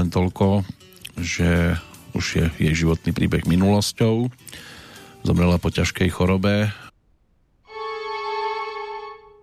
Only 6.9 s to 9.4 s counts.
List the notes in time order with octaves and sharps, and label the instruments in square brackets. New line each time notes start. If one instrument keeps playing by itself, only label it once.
[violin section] G#4 A4 C#6